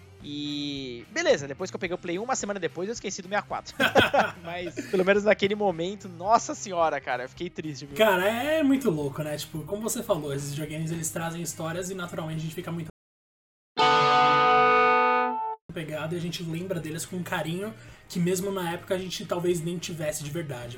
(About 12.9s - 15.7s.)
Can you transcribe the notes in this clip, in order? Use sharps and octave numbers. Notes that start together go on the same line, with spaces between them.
B3 A4 F#5